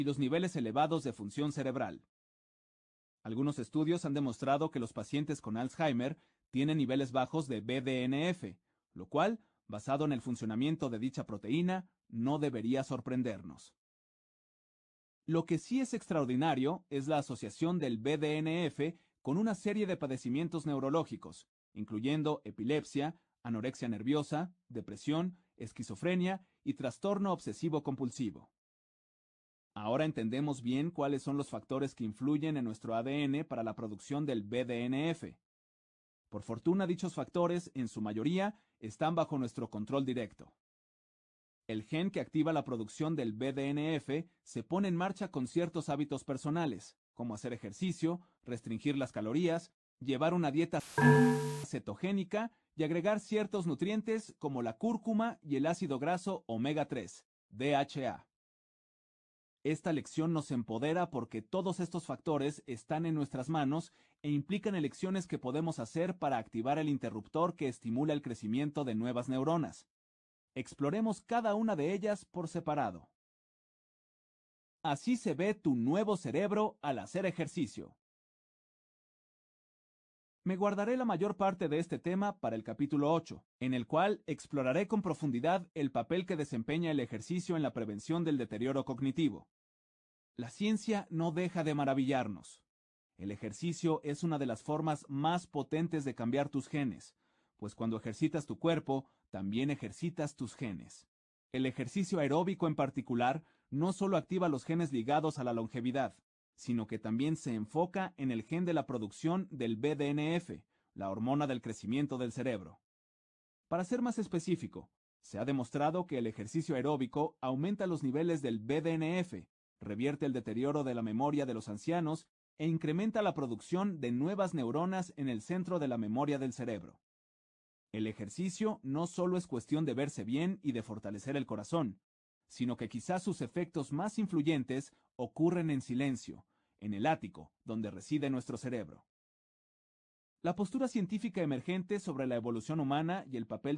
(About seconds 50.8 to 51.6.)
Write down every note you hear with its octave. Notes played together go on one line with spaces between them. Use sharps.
D3 B3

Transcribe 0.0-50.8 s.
los niveles elevados de función cerebral. Algunos estudios han demostrado que los pacientes con Alzheimer tienen niveles bajos de BDNF, lo cual, basado en el funcionamiento de dicha proteína, no debería sorprendernos. Lo que sí es extraordinario es la asociación del BDNF con una serie de padecimientos neurológicos, incluyendo epilepsia, anorexia nerviosa, depresión, esquizofrenia y trastorno obsesivo compulsivo. Ahora entendemos bien cuáles son los factores que influyen en nuestro ADN para la producción del BDNF. Por fortuna dichos factores, en su mayoría, están bajo nuestro control directo. El gen que activa la producción del BDNF se pone en marcha con ciertos hábitos personales, como hacer ejercicio, restringir las calorías, llevar una dieta